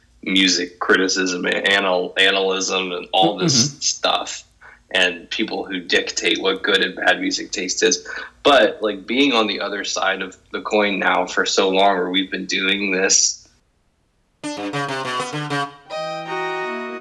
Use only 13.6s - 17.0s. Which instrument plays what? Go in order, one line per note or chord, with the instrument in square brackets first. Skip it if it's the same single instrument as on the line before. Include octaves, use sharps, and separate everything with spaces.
[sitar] D4
G2
C#3
C3
B2
B3
D3
C#3
[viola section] E3 G5 [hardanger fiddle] D#5
[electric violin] F#4 D#5 [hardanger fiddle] A#5
[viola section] A#3 E4